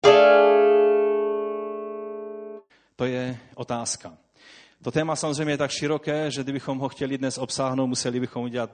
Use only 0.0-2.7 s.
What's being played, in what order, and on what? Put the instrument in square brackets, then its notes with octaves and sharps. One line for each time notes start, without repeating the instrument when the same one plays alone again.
[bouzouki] A3 D4 G#4 F5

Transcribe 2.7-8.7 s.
To je otázka. To téma samozřejmě je tak široké, že kdybychom ho chtěli dnes obsáhnout, museli bychom udělat